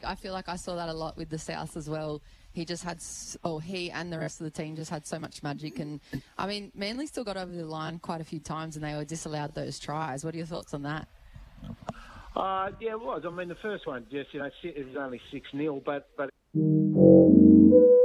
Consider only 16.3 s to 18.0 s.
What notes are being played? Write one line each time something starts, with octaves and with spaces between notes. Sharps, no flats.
D#3 G3
F#1
F#2 G#3 A#3 C4 D#4
B4